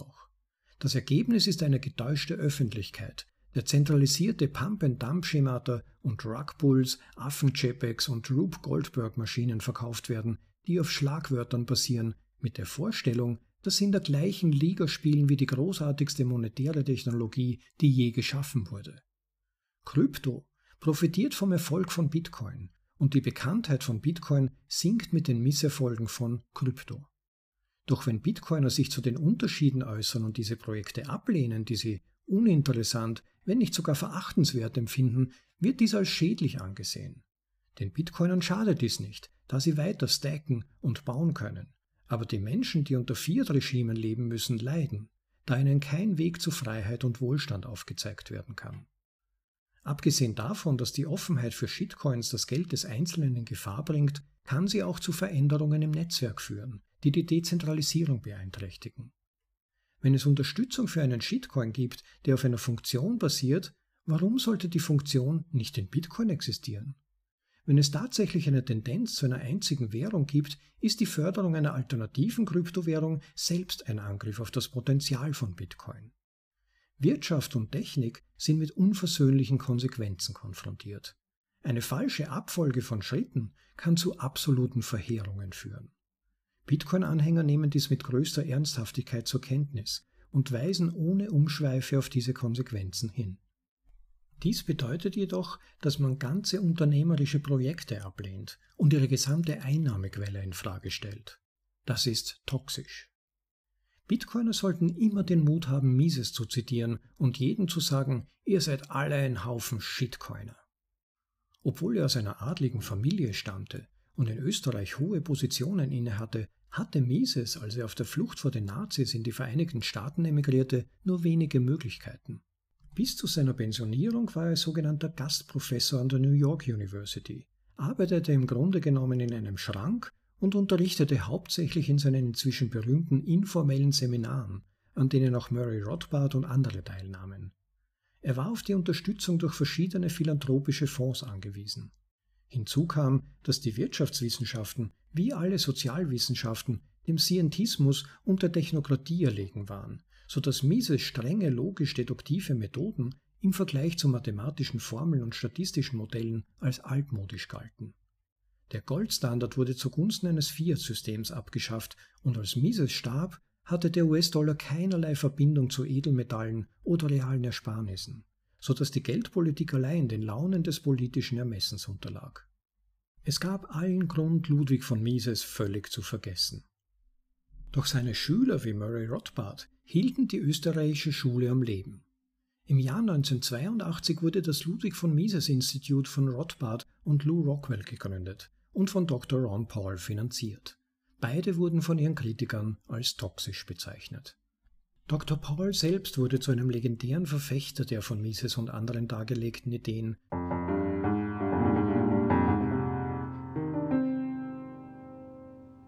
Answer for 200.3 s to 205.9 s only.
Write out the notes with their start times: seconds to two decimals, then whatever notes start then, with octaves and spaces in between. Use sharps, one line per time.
200.32 F2
200.51 F2
200.68 G2
201.04 G#2
201.40 G2
201.52 F2
201.59 A#2
201.65 G#2
201.76 G#2
201.88 G2
201.95 A#2
202.00 G#2
202.12 G2
202.30 F2
202.48 G#2
202.60 C3
202.71 C3
203.56 D#3
203.74 D4
203.91 C4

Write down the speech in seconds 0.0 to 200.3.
auch. Das Ergebnis ist eine getäuschte Öffentlichkeit, der zentralisierte Pump-and-Dump-Schemata und Rugbulls, Affen-JPEGs und Rube Goldberg-Maschinen verkauft werden, die auf Schlagwörtern basieren, mit der Vorstellung, dass sie in der gleichen Liga spielen wie die großartigste monetäre Technologie, die je geschaffen wurde. Krypto profitiert vom Erfolg von Bitcoin und die Bekanntheit von Bitcoin sinkt mit den Misserfolgen von Krypto. Doch wenn Bitcoiner sich zu den Unterschieden äußern und diese Projekte ablehnen, die sie uninteressant, wenn nicht sogar verachtenswert empfinden, wird dies als schädlich angesehen. Den Bitcoinern schadet dies nicht, da sie weiter stacken und bauen können. Aber die Menschen, die unter Fiat-Regimen leben müssen, leiden, da ihnen kein Weg zu Freiheit und Wohlstand aufgezeigt werden kann. Abgesehen davon, dass die Offenheit für Shitcoins das Geld des Einzelnen in Gefahr bringt, kann sie auch zu Veränderungen im Netzwerk führen, die die Dezentralisierung beeinträchtigen. Wenn es Unterstützung für einen Shitcoin gibt, der auf einer Funktion basiert, warum sollte die Funktion nicht in Bitcoin existieren? Wenn es tatsächlich eine Tendenz zu einer einzigen Währung gibt, ist die Förderung einer alternativen Kryptowährung selbst ein Angriff auf das Potenzial von Bitcoin. Wirtschaft und Technik sind mit unversöhnlichen Konsequenzen konfrontiert. Eine falsche Abfolge von Schritten kann zu absoluten Verheerungen führen. Bitcoin-Anhänger nehmen dies mit größter Ernsthaftigkeit zur Kenntnis und weisen ohne Umschweife auf diese Konsequenzen hin. Dies bedeutet jedoch, dass man ganze unternehmerische Projekte ablehnt und ihre gesamte Einnahmequelle in Frage stellt. Das ist toxisch. Bitcoiner sollten immer den Mut haben, Mises zu zitieren und jedem zu sagen, ihr seid alle ein Haufen Shitcoiner. Obwohl er aus einer adligen Familie stammte und in Österreich hohe Positionen innehatte, hatte Mises, als er auf der Flucht vor den Nazis in die Vereinigten Staaten emigrierte, nur wenige Möglichkeiten. Bis zu seiner Pensionierung war er sogenannter Gastprofessor an der New York University, arbeitete im Grunde genommen in einem Schrank und unterrichtete hauptsächlich in seinen inzwischen berühmten informellen Seminaren, an denen auch Murray Rothbard und andere teilnahmen. Er war auf die Unterstützung durch verschiedene philanthropische Fonds angewiesen. Hinzu kam, dass die Wirtschaftswissenschaften, wie alle Sozialwissenschaften, dem Scientismus und der Technokratie erlegen waren, so dass Mises strenge logisch-deduktive Methoden im Vergleich zu mathematischen Formeln und statistischen Modellen als altmodisch galten. Der Goldstandard wurde zugunsten eines Fiat-Systems abgeschafft und als Mises starb, hatte der US-Dollar keinerlei Verbindung zu Edelmetallen oder realen Ersparnissen, so dass die Geldpolitik allein den Launen des politischen Ermessens unterlag. Es gab allen Grund, Ludwig von Mises völlig zu vergessen. Doch seine Schüler wie Murray Rothbard hielten die österreichische Schule am Leben. Im Jahr 1982 wurde das Ludwig von Mises Institut von Rothbard und Lou Rockwell gegründet und von Dr. Ron Paul finanziert. Beide wurden von ihren Kritikern als toxisch bezeichnet. Dr. Paul selbst wurde zu einem legendären Verfechter der von Mises und anderen dargelegten Ideen,